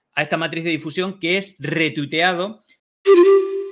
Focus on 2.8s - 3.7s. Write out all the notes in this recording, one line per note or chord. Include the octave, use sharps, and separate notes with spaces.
G4
F4
G4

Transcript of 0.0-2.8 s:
a esta matriz de difusión que es retuiteado